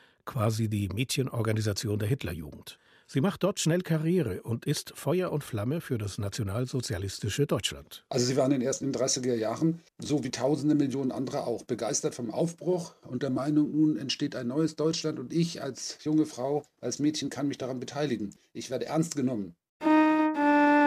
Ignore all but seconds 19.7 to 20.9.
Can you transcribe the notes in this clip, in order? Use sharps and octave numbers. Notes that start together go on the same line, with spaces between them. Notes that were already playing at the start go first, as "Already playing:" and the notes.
D#4
D4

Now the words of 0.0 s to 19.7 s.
quasi die Mädchenorganisation der Hitlerjugend. Sie macht dort schnell Karriere und ist Feuer und Flamme für das nationalsozialistische Deutschland. Also sie waren in den ersten 30er Jahren, so wie tausende Millionen andere auch, begeistert vom Aufbruch und der Meinung, nun entsteht ein neues Deutschland und ich als junge Frau, als Mädchen kann mich daran beteiligen. Ich werde ernst genommen.